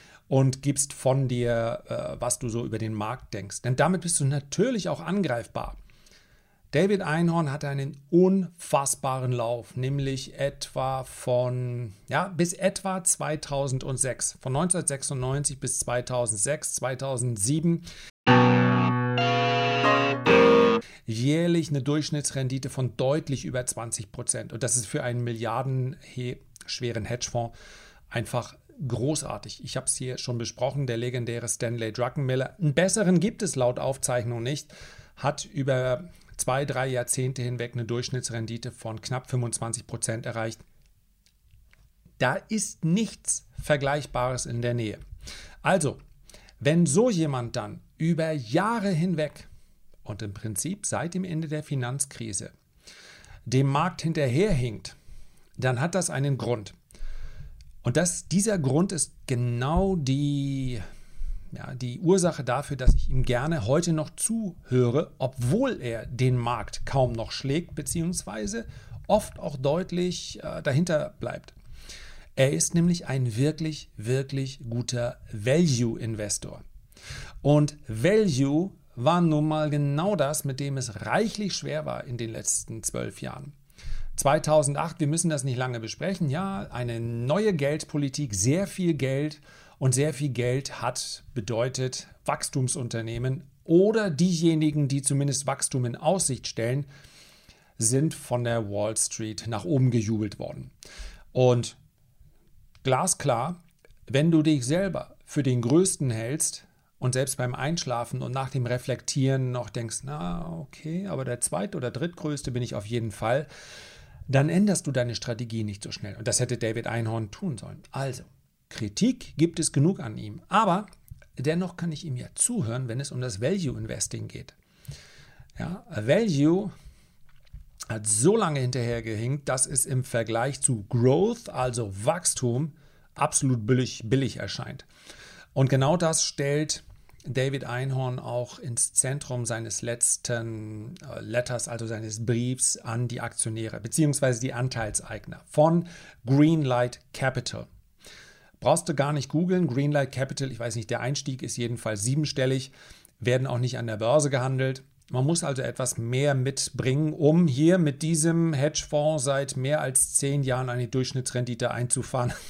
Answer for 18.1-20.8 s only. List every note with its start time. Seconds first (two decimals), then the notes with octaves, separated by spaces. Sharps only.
18.27 F#2 B2 G5 A5
19.18 G#4 F5
19.84 C#4 D#5 C6
20.26 F2 A2 G3 C4 A#4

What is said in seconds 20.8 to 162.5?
jährlich eine Durchschnittsrendite von deutlich über 20 Prozent. Und das ist für einen milliardenschweren Hedgefonds einfach großartig. Ich habe es hier schon besprochen, der legendäre Stanley Druckenmiller. Einen besseren gibt es laut Aufzeichnung nicht. Hat über zwei, drei Jahrzehnte hinweg eine Durchschnittsrendite von knapp 25 Prozent erreicht. Da ist nichts Vergleichbares in der Nähe. Also, wenn so jemand dann über Jahre hinweg und im Prinzip seit dem Ende der Finanzkrise dem Markt hinterherhinkt, dann hat das einen Grund. Und das, dieser Grund ist genau die, ja, die Ursache dafür, dass ich ihm gerne heute noch zuhöre, obwohl er den Markt kaum noch schlägt, beziehungsweise oft auch deutlich äh, dahinter bleibt. Er ist nämlich ein wirklich, wirklich guter Value-Investor. Und Value war nun mal genau das, mit dem es reichlich schwer war in den letzten zwölf Jahren. 2008, wir müssen das nicht lange besprechen, ja, eine neue Geldpolitik, sehr viel Geld und sehr viel Geld hat bedeutet Wachstumsunternehmen oder diejenigen, die zumindest Wachstum in Aussicht stellen, sind von der Wall Street nach oben gejubelt worden. Und glasklar, wenn du dich selber für den Größten hältst und selbst beim Einschlafen und nach dem Reflektieren noch denkst, na okay, aber der zweit- oder drittgrößte bin ich auf jeden Fall, dann änderst du deine Strategie nicht so schnell. Und das hätte David Einhorn tun sollen. Also, Kritik gibt es genug an ihm. Aber dennoch kann ich ihm ja zuhören, wenn es um das Value Investing geht. Ja, Value hat so lange hinterhergehinkt, dass es im Vergleich zu Growth, also Wachstum, absolut billig, billig erscheint. Und genau das stellt David Einhorn auch ins Zentrum seines letzten äh, Letters, also seines Briefs an die Aktionäre bzw. die Anteilseigner von Greenlight Capital. Brauchst du gar nicht googeln. Greenlight Capital, ich weiß nicht, der Einstieg ist jedenfalls siebenstellig, werden auch nicht an der Börse gehandelt. Man muss also etwas mehr mitbringen, um hier mit diesem Hedgefonds seit mehr als zehn Jahren eine Durchschnittsrendite einzufahren,